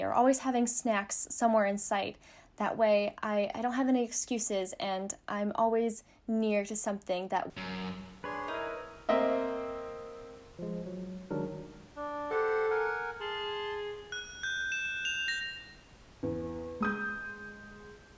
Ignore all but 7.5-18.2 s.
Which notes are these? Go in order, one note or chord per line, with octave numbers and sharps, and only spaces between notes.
F#2
D4 G#4 B4 C#5 C6
D#4 E4 A#4
A#3 C4 D#5 E5
F3 G#3
F#3
D#3 F#3 G#3 D4 A#4
D4
G4 A4 C5 F#5
A#4 F#5 G#5
G#4 A5 C6
F#6
G6
E7
F7
A#6
E2
G#3 D#6 G6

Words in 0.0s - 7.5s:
or always having snacks somewhere in sight. That way, I, I don't have any excuses and I'm always near to something that